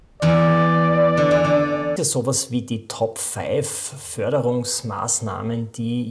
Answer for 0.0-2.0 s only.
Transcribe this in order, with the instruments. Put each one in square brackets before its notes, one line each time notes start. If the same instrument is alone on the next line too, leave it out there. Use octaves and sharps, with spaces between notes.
[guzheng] E2 E3 [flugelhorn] D5
[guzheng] D3
E3
D3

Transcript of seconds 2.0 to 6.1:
ja sowas wie die Top 5 Förderungsmaßnahmen, die